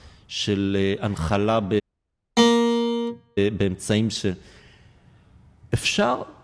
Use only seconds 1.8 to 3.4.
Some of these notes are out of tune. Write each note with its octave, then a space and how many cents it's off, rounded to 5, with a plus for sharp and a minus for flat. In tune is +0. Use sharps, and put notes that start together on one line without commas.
A#3 +10